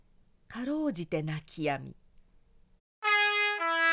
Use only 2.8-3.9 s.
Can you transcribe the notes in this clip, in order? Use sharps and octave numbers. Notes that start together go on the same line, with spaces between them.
G#4
E4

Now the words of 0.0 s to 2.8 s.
かろうじて泣きやみ。